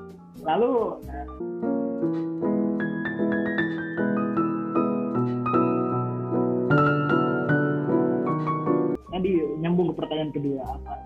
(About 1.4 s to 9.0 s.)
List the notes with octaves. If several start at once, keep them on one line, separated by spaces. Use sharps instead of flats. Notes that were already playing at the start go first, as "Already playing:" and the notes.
Already playing: F3 A#3
A#3 C#4
E3
G#3 B3 E4
E3 G#6
A6
G#3 B3 E4
G#6
A#6
E3 A6
G6
G#3 B3 E4 F#6
D#6
E3 E6
G#3 B3 E4 D#6
B2 E6
D#6
F#3 B3 E4 E6
B2
F#3 B3 E4
D3 F6
E6
F6
F#3 B3 E4 F6
D3 F#6
F#3 B3 E4
D#3 C#6
C#6
F#3 B3 D4 F4 C#6